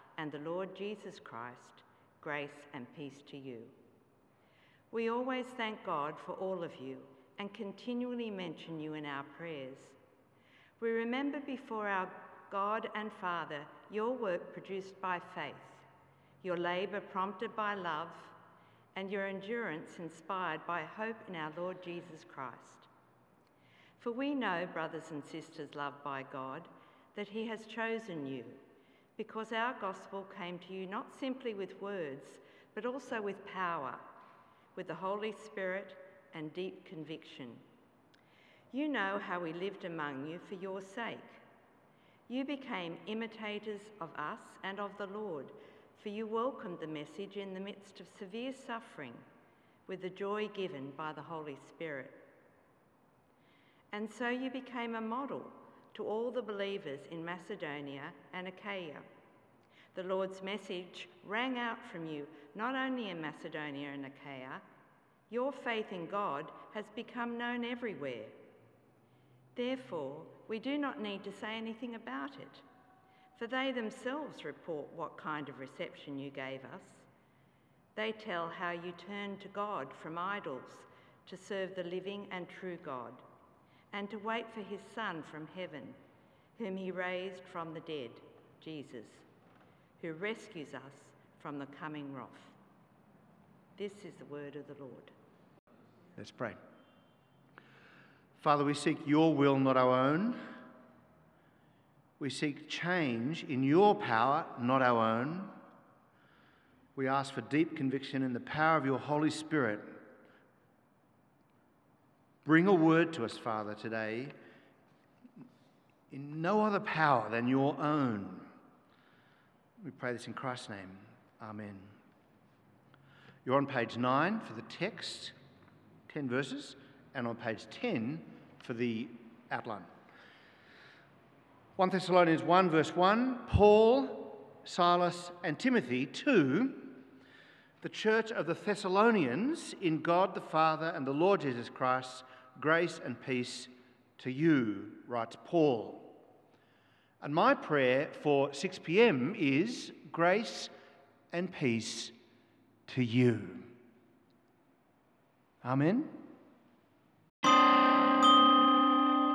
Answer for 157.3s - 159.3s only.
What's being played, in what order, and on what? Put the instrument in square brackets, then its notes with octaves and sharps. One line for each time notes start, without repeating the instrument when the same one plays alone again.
[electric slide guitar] C4 D4 [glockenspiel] C6 D#6 C7
[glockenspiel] D#6 G7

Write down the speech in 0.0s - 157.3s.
and the Lord Jesus Christ, grace and peace to you. We always thank God for all of you and continually mention you in our prayers. We remember before our God and Father your work produced by faith your labour prompted by love, and your endurance inspired by hope in our Lord Jesus Christ. For we know, brothers and sisters loved by God, that He has chosen you, because our gospel came to you not simply with words, but also with power, with the Holy Spirit and deep conviction. You know how we lived among you for your sake. You became imitators of us and of the Lord for you welcomed the message in the midst of severe suffering with the joy given by the Holy Spirit. And so you became a model to all the believers in Macedonia and Achaia. The Lord's message rang out from you not only in Macedonia and Achaia, your faith in God has become known everywhere. Therefore, we do not need to say anything about it for they themselves report what kind of reception you gave us. They tell how you turned to God from idols to serve the living and true God, and to wait for his Son from heaven, whom he raised from the dead, Jesus, who rescues us from the coming wrath. This is the word of the Lord. Let's pray. Father, we seek your will, not our own. We seek change in your power, not our own. We ask for deep conviction in the power of your Holy Spirit. Bring a word to us, Father, today in no other power than your own. We pray this in Christ's name. Amen. You're on page 9 for the text, 10 verses, and on page 10 for the outline. 1 Thessalonians 1, verse 1 Paul, Silas, and Timothy to the church of the Thessalonians in God the Father and the Lord Jesus Christ, grace and peace to you, writes Paul. And my prayer for 6 pm is grace and peace to you. Amen?